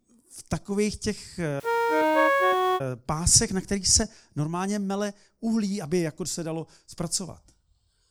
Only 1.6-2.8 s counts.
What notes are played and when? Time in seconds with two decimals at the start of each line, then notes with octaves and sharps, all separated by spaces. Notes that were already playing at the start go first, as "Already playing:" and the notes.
1.65 A#4
1.91 D#4
2.16 C#5
2.42 F#4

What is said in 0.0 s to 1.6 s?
v takových těch eh,